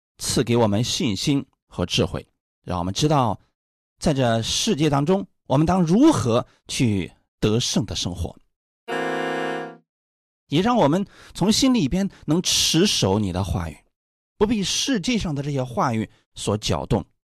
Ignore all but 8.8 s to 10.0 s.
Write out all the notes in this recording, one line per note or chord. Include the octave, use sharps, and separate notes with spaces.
E3 A3 A#3 C4 F#4